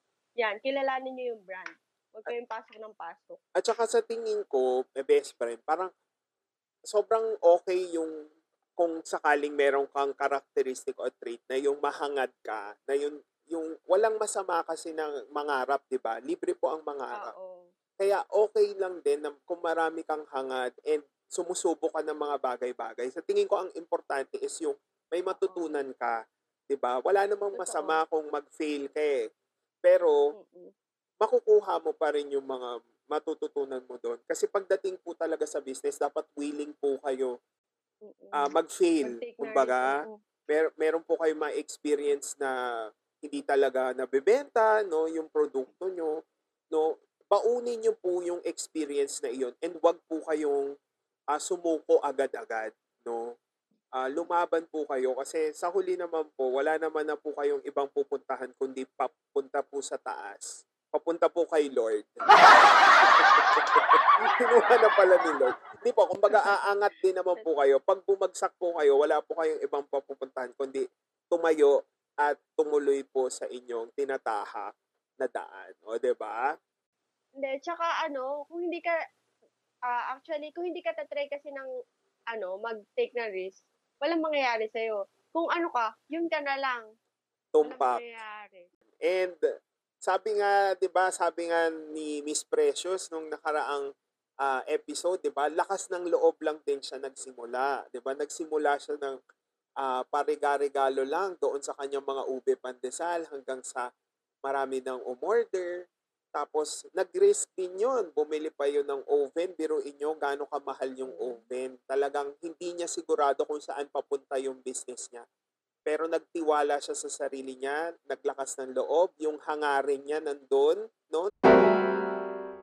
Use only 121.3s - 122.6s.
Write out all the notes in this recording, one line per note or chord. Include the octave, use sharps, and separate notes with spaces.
G3 C4 F#4 G#4 A#4 E5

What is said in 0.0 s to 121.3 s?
Yan, kilalanin niyo yung brand. Huwag kayong pasok ng pasok. At saka sa tingin ko, may best friend, parang sobrang okay yung kung sakaling meron kang characteristic o trait na yung mahangad ka, na yung, yung walang masama kasi ng mangarap, di ba? Libre po ang mangarap. Oo. Kaya okay lang din na kung marami kang hangad and sumusubok ka ng mga bagay-bagay. Sa tingin ko ang importante is yung may matutunan ka, 'di ba? Wala namang masama kung mag-fail ka eh. Pero makukuha mo pa rin yung mga matututunan mo doon. Kasi pagdating po talaga sa business, dapat willing po kayo Ah, mag-fail. Kumbaga, mer- meron po kayo ma-experience na hindi talaga nabebenta, no, yung produkto nyo, no, baunin nyo po yung experience na iyon and wag po kayong ah, sumuko agad-agad, no. ah, lumaban po kayo kasi sa huli naman po, wala naman na po kayong ibang pupuntahan kundi papunta po sa taas. Papunta po kay Lord. Kinuha na pala ni Lord. Hindi po, kumbaga aangat din naman po kayo. Pag bumagsak po kayo, wala po kayong ibang papupuntahan kundi tumayo at tumuloy po sa inyong tinatahak na daan. O, 'di ba? Hindi, tsaka ano, kung hindi ka, ah, actually, kung hindi ka tatry kasi ng, ano, mag-take na risk, walang mangyayari sa'yo. Kung ano ka, yun ka na lang. Tumpak. And sabi nga, 'di ba, sabi nga ni Miss Precious nung nakaraang ah, episode, 'di ba? Lakas ng loob lang din siya nagsimula, 'di ba? Nagsimula siya ng ah, pariga-regalo lang doon sa kanyang mga ube pandesal hanggang sa marami ng umorder. Tapos, nag-risk din yun. Bumili pa yun ng oven. Biruin nyo gaano kamahal yung oven. Talagang hindi niya sigurado kung saan papunta yung business niya. Pero nagtiwala siya sa sarili niya, naglakas ng loob, yung hangarin niya nandun, no?